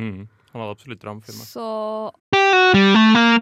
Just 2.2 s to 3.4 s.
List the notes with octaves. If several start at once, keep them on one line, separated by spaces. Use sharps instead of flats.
G4
F#4
G3
A3
A#3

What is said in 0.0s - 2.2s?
Mm. Han hadde absolutt ramfilmer. Så